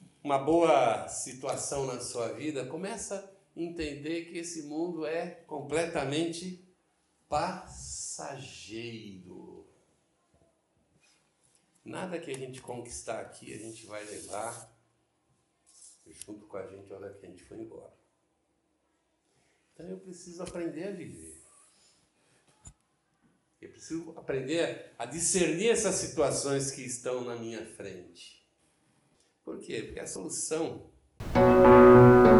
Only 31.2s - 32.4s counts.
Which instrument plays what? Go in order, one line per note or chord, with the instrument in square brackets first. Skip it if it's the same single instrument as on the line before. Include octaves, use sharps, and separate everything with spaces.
[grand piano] B2 [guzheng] F#3
[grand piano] B2
B2
[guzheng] F#3 [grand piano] A3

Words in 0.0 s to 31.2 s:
uma boa situação na sua vida? Começa entender que esse mundo é completamente passageiro. Nada que a gente conquistar aqui a gente vai levar junto com a gente a hora que a gente for embora. Então eu preciso aprender a viver. Eu preciso aprender a discernir essas situações que estão na minha frente. Por quê? Porque a solução,